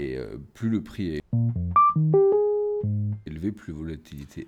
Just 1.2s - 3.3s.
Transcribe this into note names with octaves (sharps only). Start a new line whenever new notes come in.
A#2
F2
D6
D#3
G4
G#4
G#2